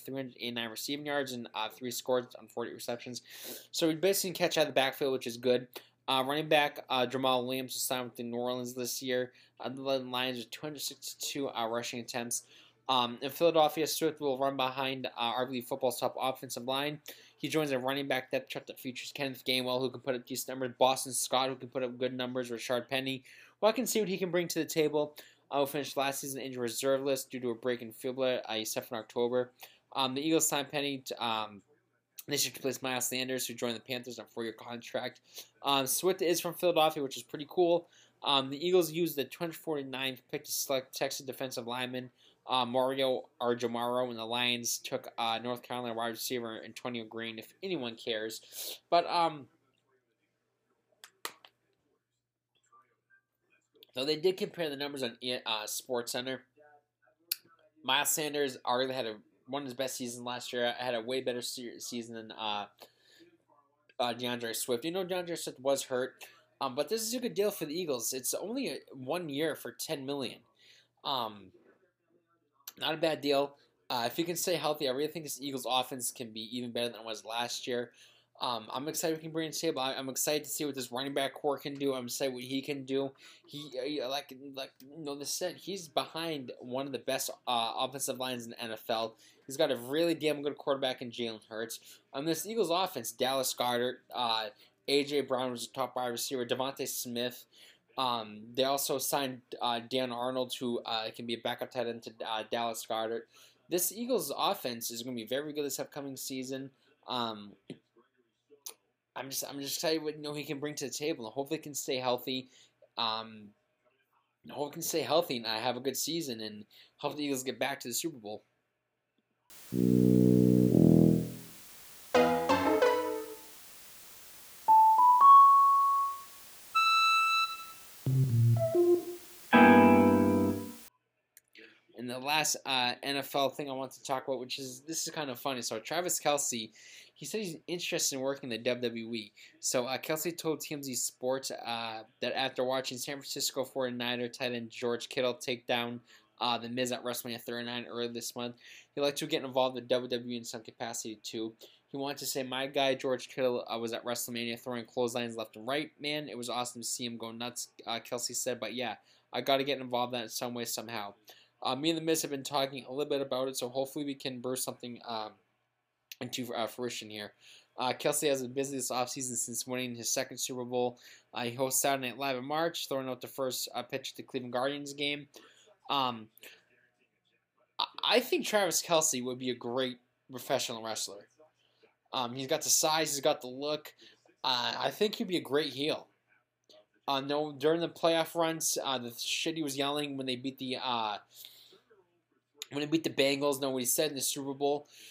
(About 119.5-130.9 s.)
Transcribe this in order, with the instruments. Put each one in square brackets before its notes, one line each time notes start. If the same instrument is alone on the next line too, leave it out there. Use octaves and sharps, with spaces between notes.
[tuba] B1
E1
[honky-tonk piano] E2 [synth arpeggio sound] B4 D#5 F5
[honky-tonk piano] F#2 [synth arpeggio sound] C5 A5
[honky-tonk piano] D#4 A4
[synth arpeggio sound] B4 B5
[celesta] A5
B5
C#6
[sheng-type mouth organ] E6
[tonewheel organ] C3
A#2
E5
F4
[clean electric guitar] G2 A#3 B3 E4 G5 G#5